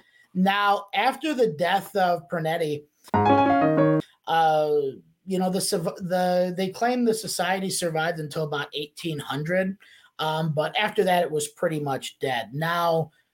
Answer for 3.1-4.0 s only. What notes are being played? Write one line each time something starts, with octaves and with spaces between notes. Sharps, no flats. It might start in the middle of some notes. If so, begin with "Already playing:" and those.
G#2 A#5
G#5
C#4
G#5
C#4 F5
D#3 D#5
D#3 C#5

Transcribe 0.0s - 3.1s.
Now, after the death of Pernety,